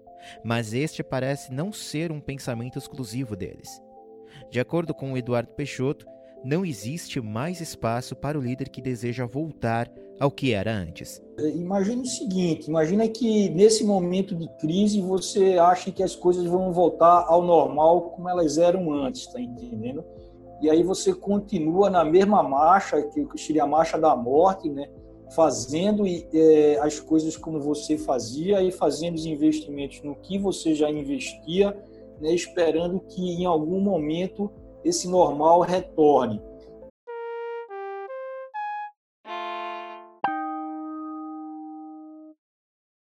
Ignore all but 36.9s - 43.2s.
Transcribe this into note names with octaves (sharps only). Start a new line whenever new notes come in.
A#4
G4
C5
G#5
A3 F4
D#4 G5